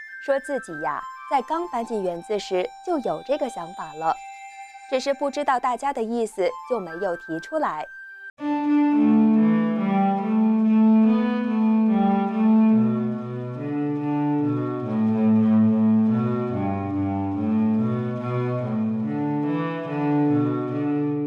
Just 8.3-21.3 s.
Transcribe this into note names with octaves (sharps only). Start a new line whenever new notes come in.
D4
D4
A3
E3
G3
A3
A3
B3
A3
G3
A3
B2
B2
D3
D3
B2
A2
A2
A2
A2
B2
G2
G2
A2
B2
B2
A2
D3
E3
D3
B2
D3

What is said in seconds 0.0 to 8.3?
说自己呀。在刚搬进园子时就有这个想法了，只是不知道大家的意思，就没有提出来。